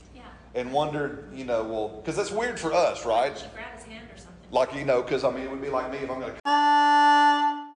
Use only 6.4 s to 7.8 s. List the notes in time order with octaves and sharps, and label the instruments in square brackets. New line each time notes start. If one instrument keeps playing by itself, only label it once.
[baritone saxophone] D4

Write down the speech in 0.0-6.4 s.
Yeah. and wondered, you know, well, because that's weird for us, right? She grabbed his hand. Like, you know, because I mean, it would be like me if I'm going to